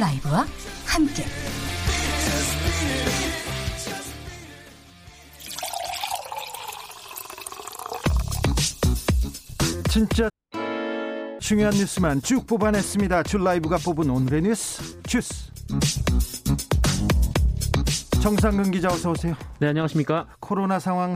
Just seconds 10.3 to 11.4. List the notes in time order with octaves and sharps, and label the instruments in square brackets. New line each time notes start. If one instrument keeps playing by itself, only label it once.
[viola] A#3 A4 [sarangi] C#4 [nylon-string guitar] E4 [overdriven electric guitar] D#5 B5